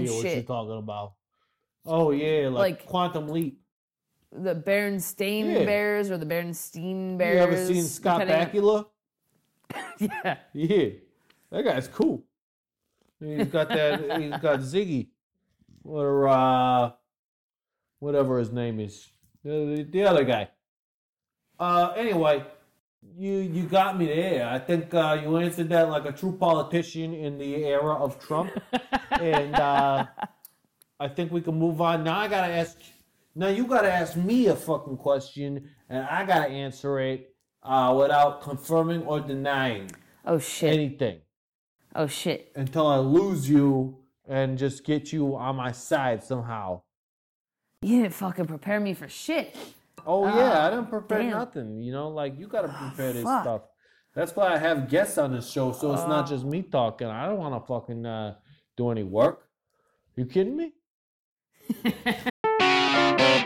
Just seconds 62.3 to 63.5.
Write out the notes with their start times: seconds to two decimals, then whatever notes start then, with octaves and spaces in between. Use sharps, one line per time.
62.44 A4
62.61 C#3 F#4
62.94 F4 D5 F5
63.19 C3 B3 C#4 G4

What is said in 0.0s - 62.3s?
idea what you're shit. talking about. Oh yeah, like, Like- Quantum Leap. The Berenstain Yeah. Bears or the Berenstein Bears. You ever seen Scott Bakula? Yeah. Yeah, that guy's cool. He's got that. he's got Ziggy, or uh, whatever his name is, the, the other guy. Uh, anyway, you you got me there. I think uh, you answered that like a true politician in the era of Trump, and uh, I think we can move on. Now I gotta ask. Now you gotta ask me a fucking question, and I gotta answer it uh, without confirming or denying Oh shit. anything Oh shit. until I lose you and just get you on my side somehow. You didn't fucking prepare me for shit. Oh yeah, I didn't prepare damn. nothing. You know, like you gotta prepare this fuck. stuff. That's why I have guests on this show, so it's Uh. not just me talking. I don't want to fucking uh, do any work. You kidding me?